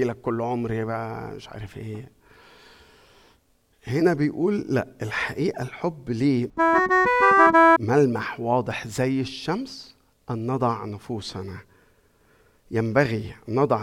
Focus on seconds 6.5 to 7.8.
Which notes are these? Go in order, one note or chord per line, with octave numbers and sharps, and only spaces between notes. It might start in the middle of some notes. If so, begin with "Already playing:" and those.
E4
F#4
F#4
B4
G4
E4
E4